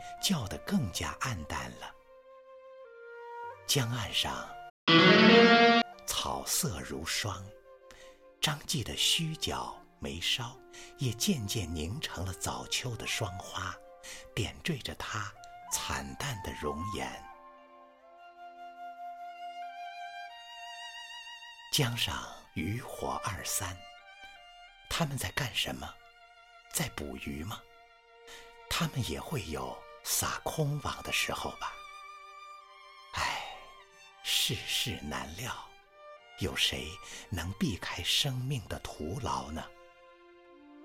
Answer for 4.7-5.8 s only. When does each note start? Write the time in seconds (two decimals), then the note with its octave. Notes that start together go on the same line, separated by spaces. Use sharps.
4.89 E3
4.99 F#3
5.09 G#3
5.18 A3
5.29 A#3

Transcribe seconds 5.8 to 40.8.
草色如霜，张继的须角眉梢也渐渐凝成了早秋的霜花，点缀着他惨淡的容颜。江上渔火二三。他们在干什么？在捕鱼吗？他们也会有撒空网的时候吧。唉，世事难料，有谁能避开生命的徒劳呢？